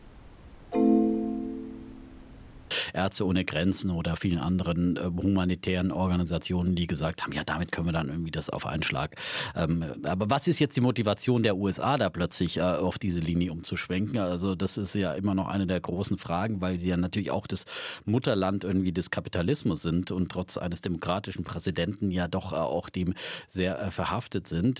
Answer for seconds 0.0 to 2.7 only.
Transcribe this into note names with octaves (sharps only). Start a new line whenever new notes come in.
A3 C4 E4 A4 B4 F5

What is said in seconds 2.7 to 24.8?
Ärzte ohne Grenzen oder vielen anderen äh, humanitären Organisationen, die gesagt haben, ja, damit können wir dann irgendwie das auf einen Schlag. Ähm, aber was ist jetzt die Motivation der USA, da plötzlich äh, auf diese Linie umzuschwenken? Also das ist ja immer noch eine der großen Fragen, weil sie ja natürlich auch das Mutterland irgendwie des Kapitalismus sind und trotz eines demokratischen Präsidenten ja doch äh, auch dem sehr äh, verhaftet sind.